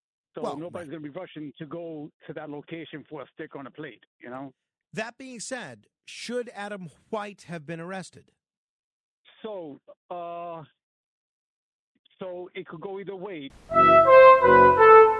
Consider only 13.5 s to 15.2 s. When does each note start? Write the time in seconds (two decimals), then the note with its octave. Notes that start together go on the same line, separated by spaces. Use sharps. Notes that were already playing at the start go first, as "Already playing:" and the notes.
13.72 F#1 F#2 E3 E5
14.06 C5
14.42 F#1 F#2 F#3 B4
14.77 A4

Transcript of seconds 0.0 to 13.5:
So Well, nobody's going to be rushing to go to that location for a stick on a plate. You know. That being said, should Adam White have been arrested? So, uh, so it could go either way.